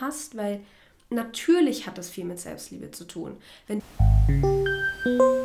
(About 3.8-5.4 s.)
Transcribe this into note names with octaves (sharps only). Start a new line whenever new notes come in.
G#1
C#3
G4
G6
B3
C5